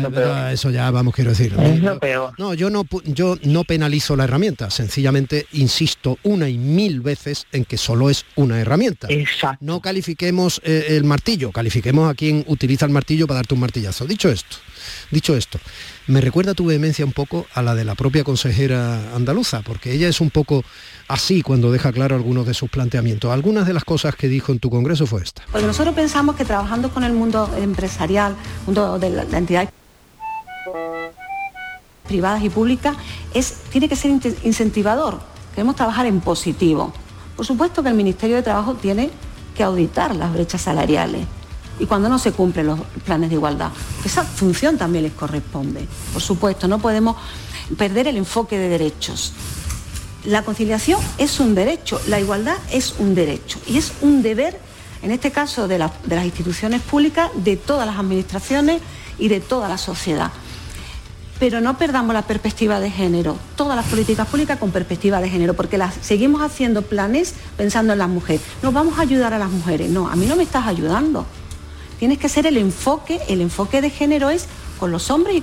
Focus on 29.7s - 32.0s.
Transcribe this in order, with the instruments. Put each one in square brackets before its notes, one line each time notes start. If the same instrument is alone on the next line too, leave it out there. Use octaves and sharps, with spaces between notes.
[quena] A5
F#5
[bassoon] F#3
[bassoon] E3 [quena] E5
[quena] E5
F#5
G5
F#5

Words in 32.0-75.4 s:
privadas y públicas, es, tiene que ser incentivador. Queremos trabajar en positivo. Por supuesto que el Ministerio de Trabajo tiene que auditar las brechas salariales y cuando no se cumplen los planes de igualdad. Esa función también les corresponde. Por supuesto, no podemos perder el enfoque de derechos. La conciliación es un derecho, la igualdad es un derecho y es un deber, en este caso de, las instituciones públicas, de todas las administraciones y de toda la sociedad. Pero no perdamos la perspectiva de género, todas las políticas públicas con perspectiva de género, porque las seguimos haciendo planes pensando en las mujeres. Nos vamos a ayudar a las mujeres. No, a mí no me estás ayudando tienes que ser el enfoque, el enfoque de género es con los hombres y